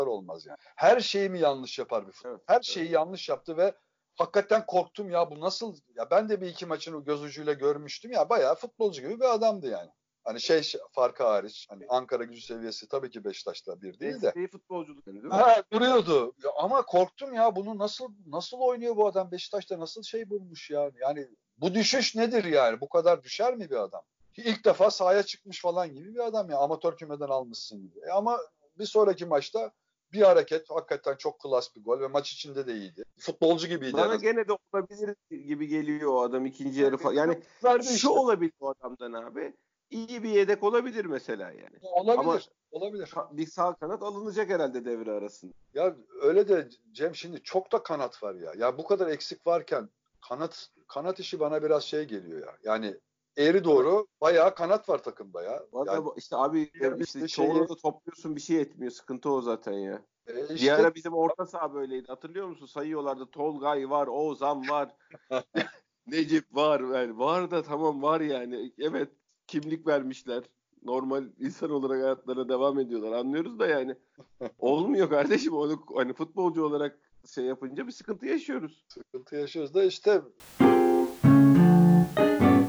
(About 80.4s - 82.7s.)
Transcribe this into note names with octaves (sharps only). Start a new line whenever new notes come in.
C4 F4 G4 G#4 A#4
C#3 A3 C#4
D2 D3 F3
D4 G#4 D#5
G2 A#2 A3 B3 C#4 D5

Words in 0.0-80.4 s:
olmaz yani. Her şeyi mi yanlış yapar bir futbol? Evet, Her şeyi evet. yanlış yaptı ve hakikaten korktum ya bu nasıl ya ben de bir iki maçını göz ucuyla görmüştüm ya bayağı futbolcu gibi bir adamdı yani. Hani şey farkı hariç hani Ankara gücü seviyesi tabii ki Beşiktaş'la bir değil de. Mesleği futbolculuk değil mi? Ha, duruyordu. Ya, ama korktum ya bunu nasıl nasıl oynuyor bu adam Beşiktaş'ta nasıl şey bulmuş yani. Yani bu düşüş nedir yani? Bu kadar düşer mi bir adam? İlk defa sahaya çıkmış falan gibi bir adam ya. Amatör kümeden almışsın gibi. E ama bir sonraki maçta bir hareket hakikaten çok klas bir gol ve maç içinde de iyiydi. Futbolcu gibiydi. Bana gene de olabilir gibi geliyor o adam ikinci yarı falan. Yani şu işte. olabilir o adamdan abi. İyi bir yedek olabilir mesela yani. Olabilir. Ama olabilir. Bir sağ kanat alınacak herhalde devre arasında. Ya öyle de Cem şimdi çok da kanat var ya. Ya bu kadar eksik varken kanat kanat işi bana biraz şey geliyor ya. Yani eğri doğru bayağı kanat var takımda ya. Valla yani, işte abi işte, işte çoğunu da topluyorsun bir şey etmiyor. Sıkıntı o zaten ya. E işte, bir ara bizim orta saha böyleydi. Hatırlıyor musun? Sayıyorlardı. Tolgay var, Oğuzhan var. Necip var. Yani var da tamam var yani. Evet kimlik vermişler. Normal insan olarak hayatlarına devam ediyorlar. Anlıyoruz da yani. Olmuyor kardeşim. Onu hani futbolcu olarak şey yapınca bir sıkıntı yaşıyoruz. Sıkıntı yaşıyoruz da işte